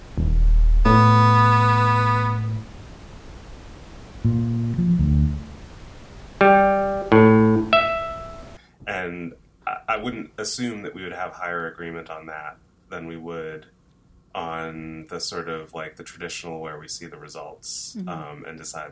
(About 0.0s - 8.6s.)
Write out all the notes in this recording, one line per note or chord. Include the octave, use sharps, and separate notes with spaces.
D#1
A2 B3
A#2
F3
D2
G3
A2
E5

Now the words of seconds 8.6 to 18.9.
and I, I wouldn't assume that we would have higher agreement on that than we would on the sort of like the traditional where we see the results um, and decide